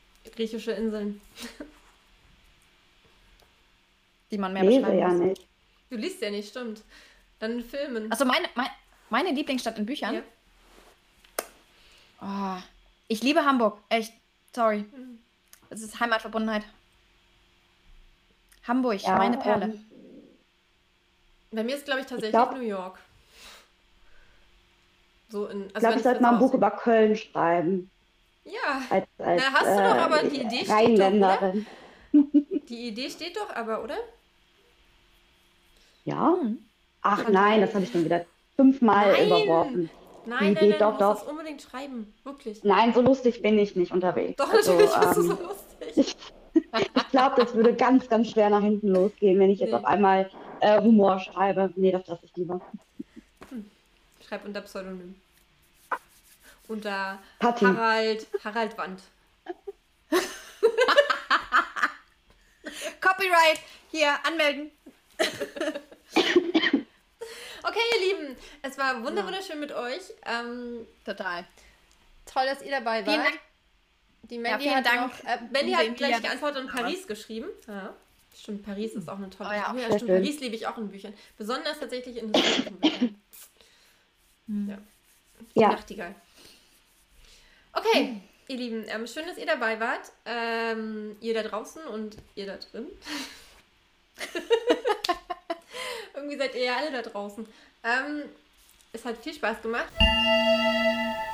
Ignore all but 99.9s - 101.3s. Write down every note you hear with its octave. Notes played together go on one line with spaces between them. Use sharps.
A#3 E5 A5 F7